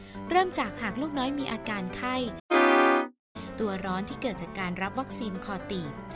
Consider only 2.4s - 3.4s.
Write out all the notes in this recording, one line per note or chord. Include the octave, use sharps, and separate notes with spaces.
B3 C#4 D#4 F4 G4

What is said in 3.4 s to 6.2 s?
ตัวร้อนที่เกิดจากการรับวัคซีนคอตีบ